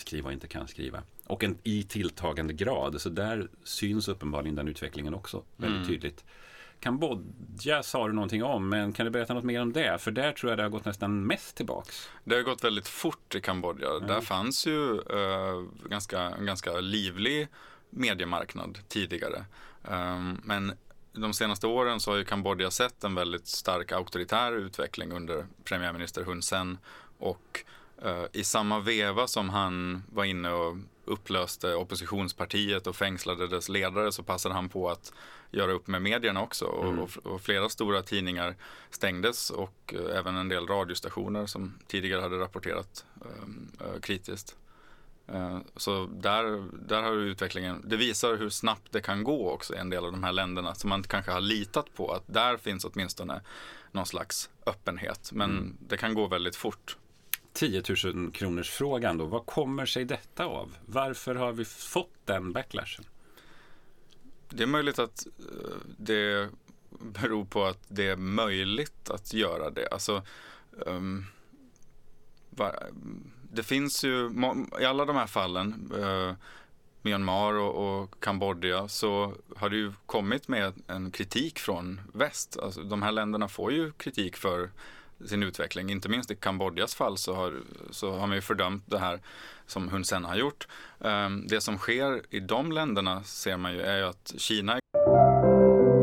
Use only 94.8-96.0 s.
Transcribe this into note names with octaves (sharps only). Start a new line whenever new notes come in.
D5
C2
F5
E5
G3 C5
C5
C3 B4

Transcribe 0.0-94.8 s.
skriva och inte kan skriva. Och en, i tilltagande grad, så där syns uppenbarligen den utvecklingen också väldigt mm. tydligt. Kambodja sa du någonting om, men kan du berätta något mer om det? För där tror jag det har gått nästan mest tillbaks. Det har gått väldigt fort i Kambodja. Mm. Där fanns ju uh, ganska, en ganska livlig mediemarknad tidigare. Um, men de senaste åren så har ju Kambodja sett en väldigt stark auktoritär utveckling under premiärminister Hun Sen och uh, i samma veva som han var inne och upplöste oppositionspartiet och fängslade dess ledare så passade han på att göra upp med medierna också mm. och, och flera stora tidningar stängdes och uh, även en del radiostationer som tidigare hade rapporterat uh, kritiskt. Eh, så där, där har utvecklingen, det visar hur snabbt det kan gå också i en del av de här länderna som man kanske har litat på att där finns åtminstone någon slags öppenhet. Men mm. det kan gå väldigt fort. 10 000 kronors frågan då, vad kommer sig detta av? Varför har vi fått den backlashen? Det är möjligt att eh, det beror på att det är möjligt att göra det. Alltså, um, det finns ju, i alla de här fallen, eh, Myanmar och, och Kambodja, så har det ju kommit med en kritik från väst. Alltså, de här länderna får ju kritik för sin utveckling. Inte minst i Kambodjas fall så har, så har man ju fördömt det här som Hun Sen har gjort. Um, det som sker i de länderna ser man ju är ju att Kina är